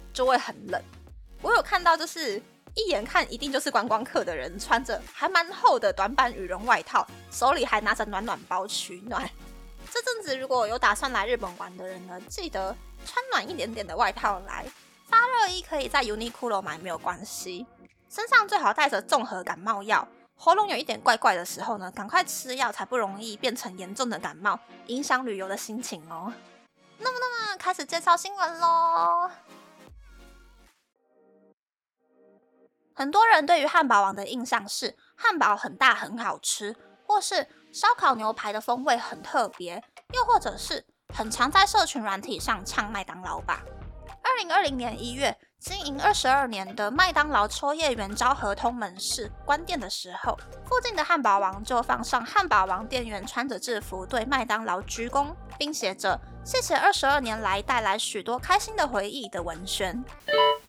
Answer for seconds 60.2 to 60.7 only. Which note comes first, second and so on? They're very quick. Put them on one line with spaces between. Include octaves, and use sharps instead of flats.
D5 A4 B5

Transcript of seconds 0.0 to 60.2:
就会很冷。我有看到，就是一眼看一定就是观光客的人，穿着还蛮厚的短版羽绒外套，手里还拿着暖暖包取暖。这阵子如果有打算来日本玩的人呢，记得穿暖一点点的外套来。发热衣可以在 Uniqlo 买，没有关系。身上最好带着综合感冒药。喉咙有一点怪怪的时候呢，赶快吃药，才不容易变成严重的感冒，影响旅游的心情哦。那么，那么开始介绍新闻喽。很多人对于汉堡王的印象是汉堡很大很好吃，或是烧烤牛排的风味很特别，又或者是很常在社群软体上唱麦当劳吧。二零二零年一月，经营二十二年的麦当劳秋叶原昭和通门市关店的时候，附近的汉堡王就放上汉堡王店员穿着制服对麦当劳鞠躬，并写着“谢谢二十二年来带来许多开心的回忆”的文宣。